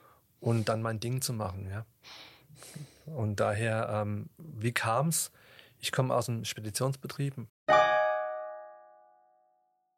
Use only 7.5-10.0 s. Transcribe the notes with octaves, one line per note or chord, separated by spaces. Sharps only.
D#5 F#5 G#5 D6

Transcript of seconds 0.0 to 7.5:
und dann mein Ding zu machen. Ja. Und daher, ähm, wie kam's? Ich komme aus einem Speditionsbetrieb.